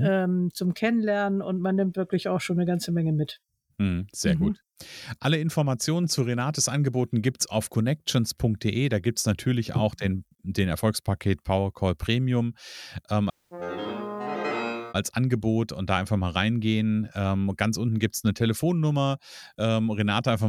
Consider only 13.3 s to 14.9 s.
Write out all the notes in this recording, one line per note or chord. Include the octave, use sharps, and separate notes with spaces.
F3
F2
F#2
G#2
A#2 G#3
B2
D3
F3
D3
A#2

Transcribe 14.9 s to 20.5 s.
als Angebot und da einfach mal reingehen. Ähm, ganz unten gibt es eine Telefonnummer. Ähm, Renate einfach